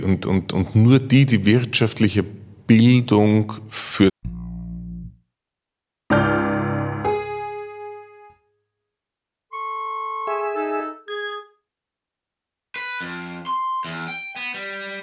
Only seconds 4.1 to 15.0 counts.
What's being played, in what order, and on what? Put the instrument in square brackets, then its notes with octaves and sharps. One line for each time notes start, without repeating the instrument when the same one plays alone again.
[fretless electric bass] A#1
[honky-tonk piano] C#2 G#2 D5 F6 G6
G#4
[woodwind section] A4 C6 C#6
[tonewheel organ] G#4 E5
[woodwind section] D#4 A4
[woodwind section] G#4 [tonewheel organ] G#6
[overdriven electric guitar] B4
F2
C6
E2
G5
B3
G3